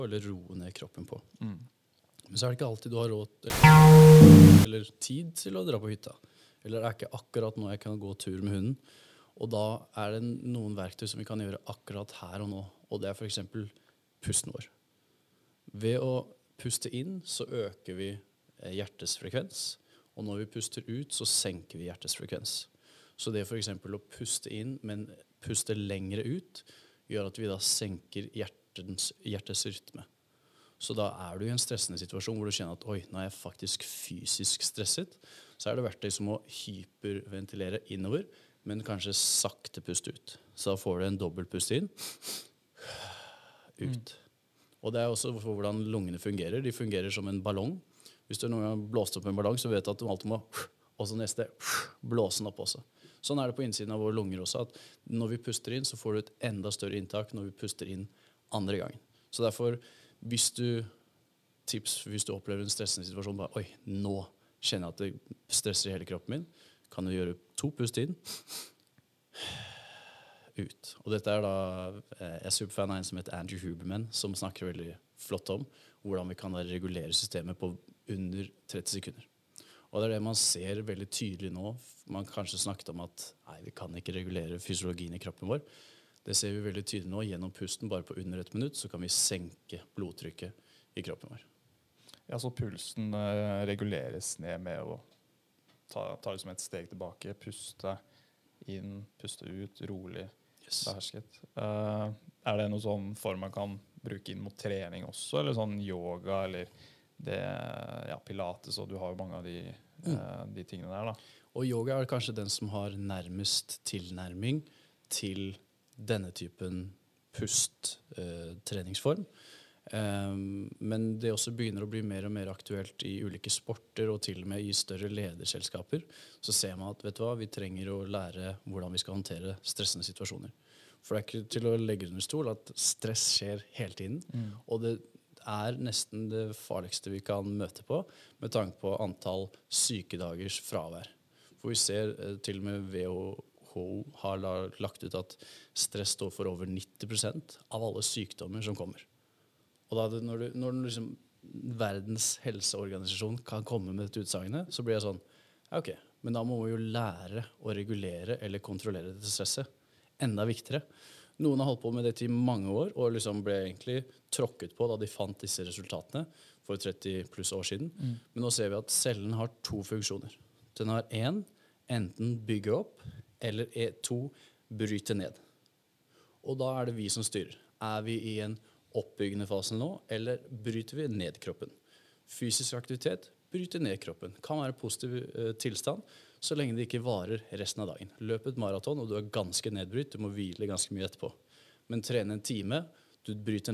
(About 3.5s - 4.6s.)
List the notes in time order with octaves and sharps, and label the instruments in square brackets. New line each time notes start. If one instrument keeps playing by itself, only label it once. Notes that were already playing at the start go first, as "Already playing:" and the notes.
[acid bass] D#3 [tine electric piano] A#5
[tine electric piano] G2 E3 A3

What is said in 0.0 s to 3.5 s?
eller roe ned kroppen på. Mm. Men så er det ikke alltid du har råd